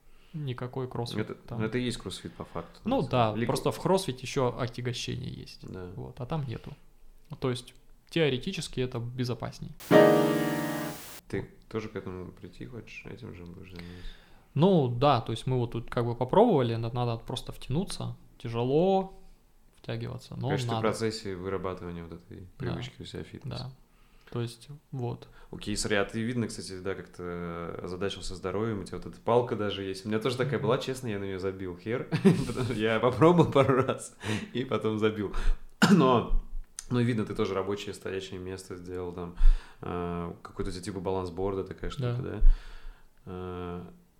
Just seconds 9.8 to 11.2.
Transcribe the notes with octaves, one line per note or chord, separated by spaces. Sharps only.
D3 E3 G#3 A#3 D4 D#4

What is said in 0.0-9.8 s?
никакой кроссфит. Это, там. это и есть кроссфит по факту. Ну да, деле. просто в кроссфите еще отягощение есть. Да. Вот, а там нету. То есть теоретически это безопасней.